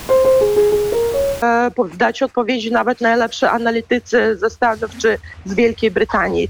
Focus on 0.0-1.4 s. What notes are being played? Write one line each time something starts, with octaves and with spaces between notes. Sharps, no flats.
C5
C5
G#4
G#4
G#4
A#4
C#5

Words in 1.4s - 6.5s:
dać odpowiedzi nawet najlepsze analitycy ze Stanów czy z Wielkiej Brytanii.